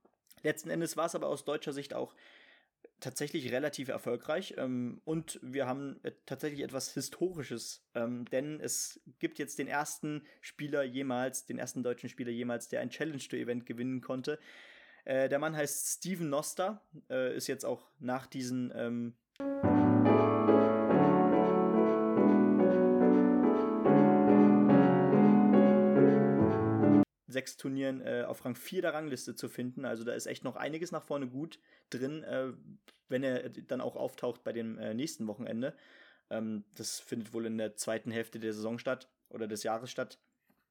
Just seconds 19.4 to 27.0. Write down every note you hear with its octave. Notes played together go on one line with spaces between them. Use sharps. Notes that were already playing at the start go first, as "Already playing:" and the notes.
Already playing: C#4
A2 F#3 B3 D4
A3 E4 G#4 D5
A3 C#4 E4 G#4
D3 F#3 A3 C#4
F#3 A3 E4
A3 E4 B4
B2 G#3 D4 F#4 B4
F#3 B3 F#4 C#5
F#3 B3 D4 A4
A3 E4 G#4
D3 G#3 C#4 F#4
B2 G#3 B3 D4
C#3 F#3 C#4
D3 G#3 B3
G#3 C#4 F#4 C#5
C#3 G#3 C#4 F#4 A4
A2 E3 A3 E4
D3 G#3 D4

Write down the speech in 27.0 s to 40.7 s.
sechs Turnieren äh, auf Rang 4 der Rangliste zu finden. Also da ist echt noch einiges nach vorne gut drin, äh, wenn er dann auch auftaucht bei dem äh, nächsten Wochenende. Ähm, das findet wohl in der zweiten Hälfte der Saison statt oder des Jahres statt.